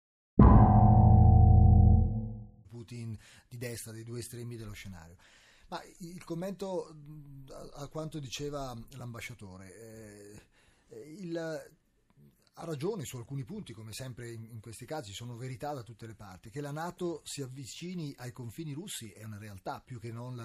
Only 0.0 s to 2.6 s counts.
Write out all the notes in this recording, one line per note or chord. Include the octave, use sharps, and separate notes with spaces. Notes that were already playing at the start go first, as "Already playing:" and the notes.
E1 F#2 A2 G#3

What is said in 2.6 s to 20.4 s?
Putin di destra, dei due estremi dello scenario. Ma il commento a, quanto diceva l'ambasciatore, eh, il ha ragione su alcuni punti, come sempre in, questi casi, sono verità da tutte le parti. Che la Nato si avvicini ai confini russi è una realtà, più che non la